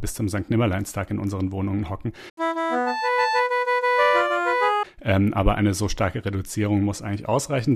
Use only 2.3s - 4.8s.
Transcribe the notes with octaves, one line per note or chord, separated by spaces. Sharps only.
E4
E4
B3
A5
B4
A5
B4
B4
B4
B4
D5
F4
F4
B4
G#4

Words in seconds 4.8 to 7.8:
Ähm, aber eine so starke Reduzierung muss eigentlich ausreichen.